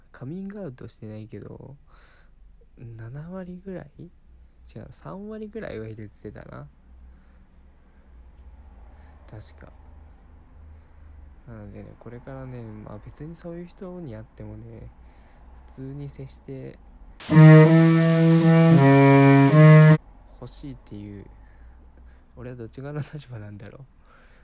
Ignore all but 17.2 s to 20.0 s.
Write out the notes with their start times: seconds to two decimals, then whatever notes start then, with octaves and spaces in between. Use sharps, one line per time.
17.32 D#3
17.68 E3
18.42 E3
18.79 C#3
19.52 D#3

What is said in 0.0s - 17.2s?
カミングアウトしてないけど 7割ぐらい？違う 3割ぐらいはいるって言ってたな。確か。なのでねこれからねまあ別にそういう人に会ってもね普通に接して